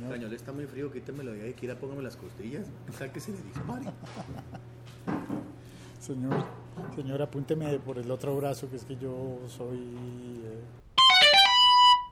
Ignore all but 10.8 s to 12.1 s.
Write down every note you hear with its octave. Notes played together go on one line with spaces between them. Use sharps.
C6
F#5
D5
G5
B5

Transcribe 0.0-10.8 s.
El cañón está muy frío, quítemelo de ahí, quiera póngame las costillas, tal que se le dispare. Señor, señor, apúnteme por el otro brazo, que es que yo soy eh,